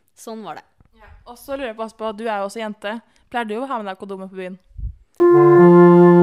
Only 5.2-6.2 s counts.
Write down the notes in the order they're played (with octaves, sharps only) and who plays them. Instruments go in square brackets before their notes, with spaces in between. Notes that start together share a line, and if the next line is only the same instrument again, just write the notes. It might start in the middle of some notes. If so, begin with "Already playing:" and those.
Already playing: [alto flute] F4
[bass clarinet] D3
F3